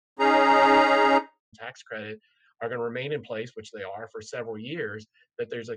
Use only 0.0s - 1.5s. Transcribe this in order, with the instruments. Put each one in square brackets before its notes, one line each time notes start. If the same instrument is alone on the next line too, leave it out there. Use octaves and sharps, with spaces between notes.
[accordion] C#4 D#4 G#4 A#5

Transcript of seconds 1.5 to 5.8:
tax credit, are going to remain in place, which they are for several years, that there's a